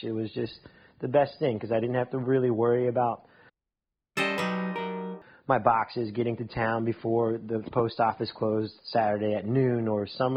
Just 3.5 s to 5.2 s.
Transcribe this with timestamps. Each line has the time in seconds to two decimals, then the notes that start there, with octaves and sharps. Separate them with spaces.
4.17 G3 C#4 G4 A4 C5 D#5
4.38 F#3 G3 D#4 B4
4.76 F#3 A#4